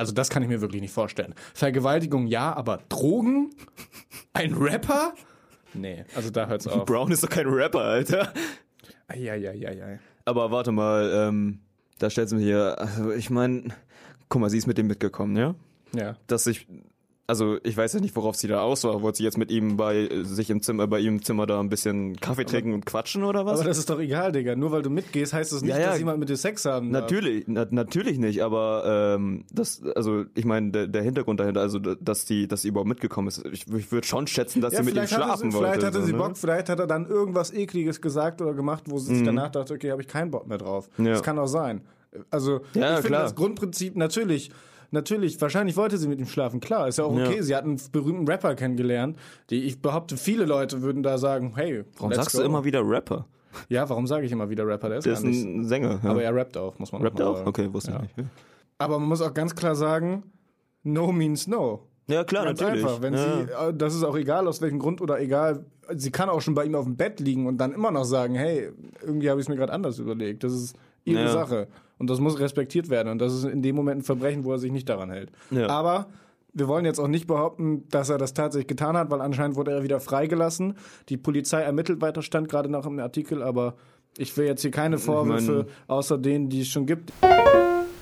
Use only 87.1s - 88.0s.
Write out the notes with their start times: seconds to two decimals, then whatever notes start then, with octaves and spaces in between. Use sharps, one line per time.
87.23 F#4
87.31 F5
87.38 A#4
87.46 C#5
87.54 F4